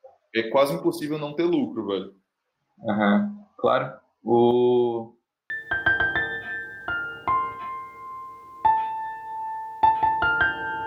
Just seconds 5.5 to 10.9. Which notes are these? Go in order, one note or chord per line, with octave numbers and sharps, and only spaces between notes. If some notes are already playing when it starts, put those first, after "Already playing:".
Already playing: A6
G6
G6
G6
A6
F6
C6
A5
A5
A5
F6
G6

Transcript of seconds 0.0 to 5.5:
É quase impossível não ter lucro, velho. Uhum. claro. O...